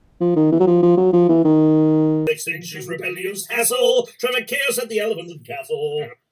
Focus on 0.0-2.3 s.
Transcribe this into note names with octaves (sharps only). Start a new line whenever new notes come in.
F3
D#3
E3
F#3
F3
F3
F#3
F3
E3
D#3